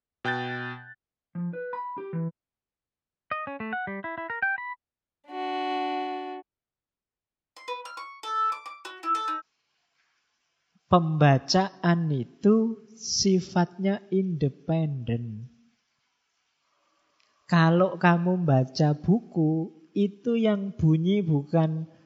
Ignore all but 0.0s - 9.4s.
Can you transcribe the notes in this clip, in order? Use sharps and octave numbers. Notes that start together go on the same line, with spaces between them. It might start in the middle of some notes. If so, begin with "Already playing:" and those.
B2 G5 F#6 G6 A6
F3
B4
B5
G4
E3
D#5
C#4
A3
F#5
G3
E4
E4
A#4
G5
B5
D4 F#4
C6
B4
F6
C#6
A4
D6
D6
F#4
E4
A4
D#4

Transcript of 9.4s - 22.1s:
Pembacaan itu sifatnya independen. Kalau kamu baca buku, itu yang bunyi bukan